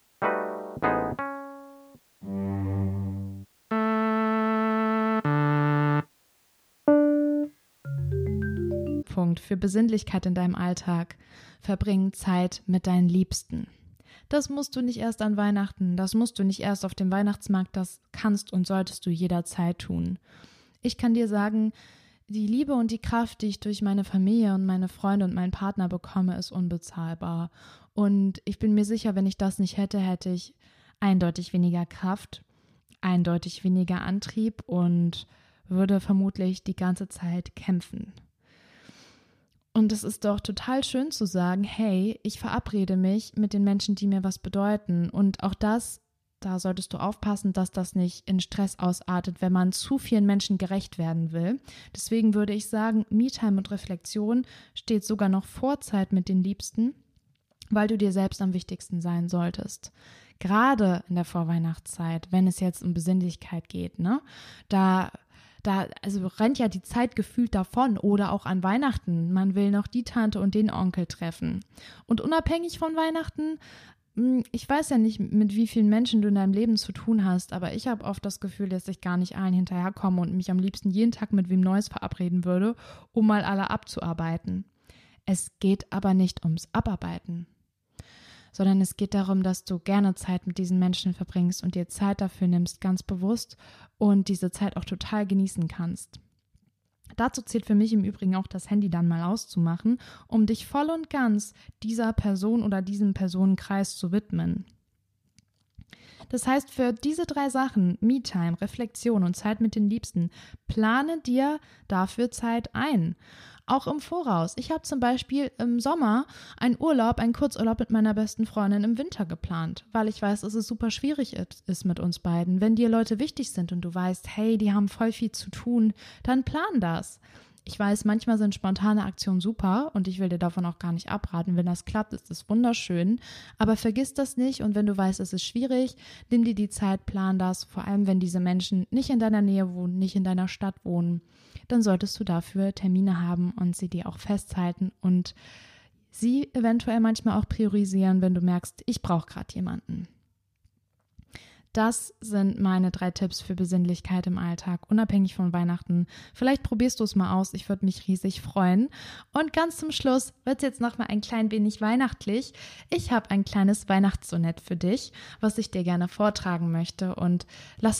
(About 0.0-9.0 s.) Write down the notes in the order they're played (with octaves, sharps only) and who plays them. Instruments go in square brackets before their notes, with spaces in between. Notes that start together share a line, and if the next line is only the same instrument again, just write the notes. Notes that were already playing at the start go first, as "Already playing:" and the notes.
[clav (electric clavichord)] G3 A3 D#4 F#4 B4
A1 G#3 B3 D#4 G#4 C5
C#4
[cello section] G2
[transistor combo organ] A3
D3
[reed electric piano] D4
[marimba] C#3
F2
G4
G#3
G6
F4
D5
D4